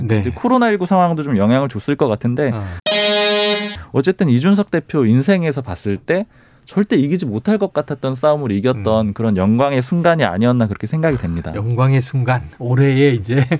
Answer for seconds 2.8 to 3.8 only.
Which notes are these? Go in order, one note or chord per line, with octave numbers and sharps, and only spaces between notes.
G#4 D#5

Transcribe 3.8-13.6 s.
어쨌든 이준석 대표 인생에서 봤을 때 절대 이기지 못할 것 같았던 싸움을 이겼던 음. 그런 영광의 순간이 아니었나 그렇게 생각이 됩니다. 영광의 순간 올해의 이제